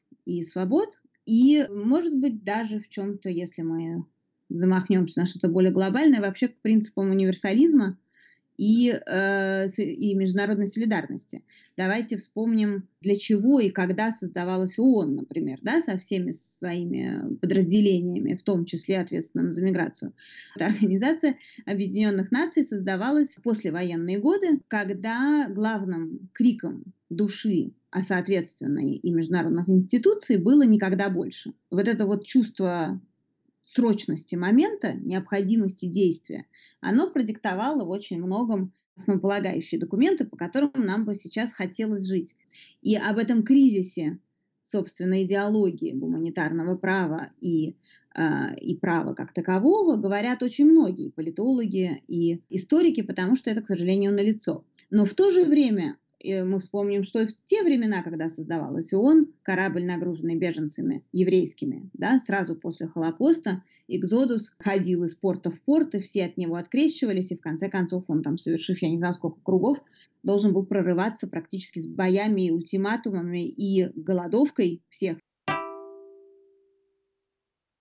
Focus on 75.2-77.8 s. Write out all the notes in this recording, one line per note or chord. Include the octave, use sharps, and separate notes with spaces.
E4 G4